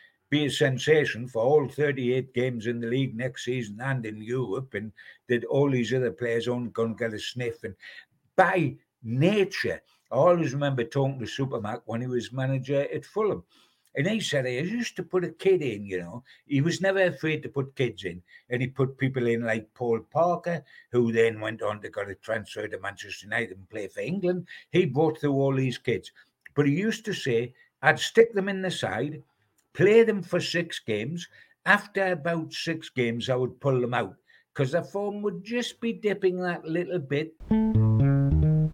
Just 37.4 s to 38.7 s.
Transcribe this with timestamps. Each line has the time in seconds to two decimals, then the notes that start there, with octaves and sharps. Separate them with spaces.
37.51 A3
37.75 A2
38.00 C#3
38.31 D#2
38.42 D#3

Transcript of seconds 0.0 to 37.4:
be a sensation for all 38 games in the league next season and in Europe, and that all these other players aren't going to get a sniff. And by nature, I always remember talking to Supermac when he was manager at Fulham. And he said he used to put a kid in, you know. He was never afraid to put kids in. And he put people in like Paul Parker, who then went on to got a transfer to Manchester United and play for England. He brought through all these kids. But he used to say, I'd stick them in the side, play them for six games. After about six games, I would pull them out because the form would just be dipping that little bit.